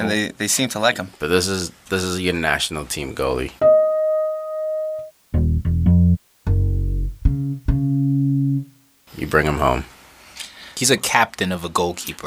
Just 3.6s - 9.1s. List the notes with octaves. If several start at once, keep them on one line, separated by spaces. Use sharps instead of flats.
D#5
D#1
E1
F2
F#1
C#3
C#3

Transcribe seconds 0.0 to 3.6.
and they, they seem to like him. But this is this is your national team goalie.